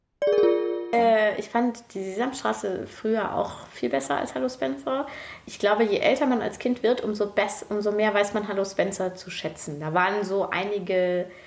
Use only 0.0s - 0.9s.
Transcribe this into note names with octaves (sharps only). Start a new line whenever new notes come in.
D5
G#4
A#4
G#4
F4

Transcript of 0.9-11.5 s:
Äh, ich fand die Sesamstraße früher auch viel besser als Hallo Spencer. Ich glaube, je älter man als Kind wird, umso, bess, umso mehr weiß man Hallo Spencer zu schätzen. Da waren so einige